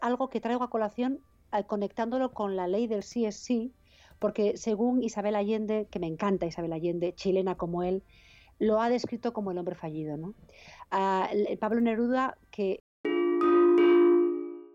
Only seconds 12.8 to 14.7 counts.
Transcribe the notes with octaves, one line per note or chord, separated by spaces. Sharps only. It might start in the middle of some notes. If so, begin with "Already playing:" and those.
D4 F4 G#4
D4 F4 G#4 D#6
D4 F4 G#4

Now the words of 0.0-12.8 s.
algo que traigo a colación conectándolo con la ley del sí es sí, porque según Isabel Allende, que me encanta Isabel Allende, chilena como él, lo ha descrito como el hombre fallido. ¿no? Pablo Neruda, que